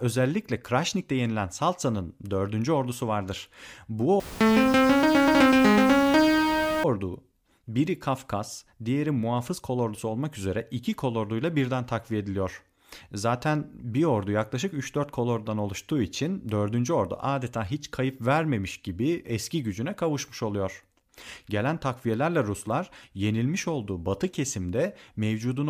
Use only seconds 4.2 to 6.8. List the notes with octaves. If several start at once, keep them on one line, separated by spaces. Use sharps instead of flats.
A3
C4
C4
C#4
D#4
C#4
D#4
C#4
C4
C4
G#3
C4
C#4
D#4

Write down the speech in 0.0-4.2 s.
özellikle Krashnik'te yenilen Saltsa'nın dördüncü ordusu vardır. Bu